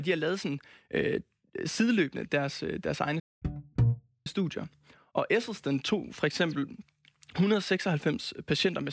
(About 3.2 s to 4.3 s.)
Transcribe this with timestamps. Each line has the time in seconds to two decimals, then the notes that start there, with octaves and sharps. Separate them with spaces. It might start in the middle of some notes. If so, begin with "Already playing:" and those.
3.45 D3
3.78 A#2